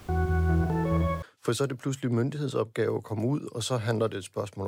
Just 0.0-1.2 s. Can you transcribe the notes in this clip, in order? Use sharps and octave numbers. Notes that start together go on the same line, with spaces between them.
E2 F#4
E2
E3
E3 A4
C#5
E2
C#5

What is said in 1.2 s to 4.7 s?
For så er det pludselig myndighedsopgave at komme ud, og så handler det et spørgsmål